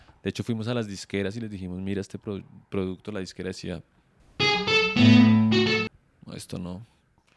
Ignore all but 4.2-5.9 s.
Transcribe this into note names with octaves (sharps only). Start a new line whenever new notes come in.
G#4
A4
A2 B3
F#4
A4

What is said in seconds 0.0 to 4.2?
de hecho fuimos a las disqueras y les dijimos, mira este producto, la disquera decía,